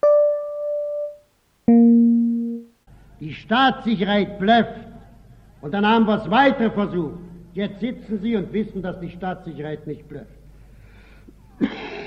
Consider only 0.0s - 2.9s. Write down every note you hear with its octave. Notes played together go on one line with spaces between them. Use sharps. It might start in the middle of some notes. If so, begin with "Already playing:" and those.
D5
A#3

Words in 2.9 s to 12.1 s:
die Staatssicherheit blöfft. Und dann haben wir es weiter versucht. Jetzt sitzen sie und wissen, dass die Staatssicherheit nicht blöfft.